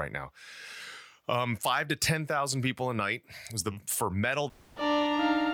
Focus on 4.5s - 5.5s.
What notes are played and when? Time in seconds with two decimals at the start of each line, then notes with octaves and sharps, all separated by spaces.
4.78 D4 D5 A#5
5.17 D#4 F5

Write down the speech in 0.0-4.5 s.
right now. Um, five to ten thousand people a night was the for metal.